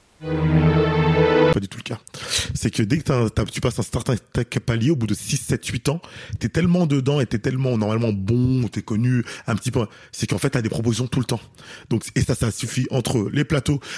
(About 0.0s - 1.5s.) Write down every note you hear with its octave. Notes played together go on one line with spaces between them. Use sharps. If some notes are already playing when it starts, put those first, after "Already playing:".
E2 D#3 B4
A4
A4
B4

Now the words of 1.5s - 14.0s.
pas du tout le cas. C'est que dès que t'as- t'as- tu passes un certain palier, au bout de 6, 7, 8 ans, t'es tellement dedans et t'es tellement normalement bon, t'es connu un petit peu, c'est qu'en fait t'as des propositions tout le temps. Donc, et ça, ça suffit entre les plateaux